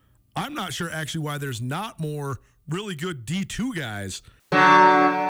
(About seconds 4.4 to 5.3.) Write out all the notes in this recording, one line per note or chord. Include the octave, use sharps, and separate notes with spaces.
D3 F#3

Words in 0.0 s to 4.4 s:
I'm not sure actually why there's not more really good D2 guys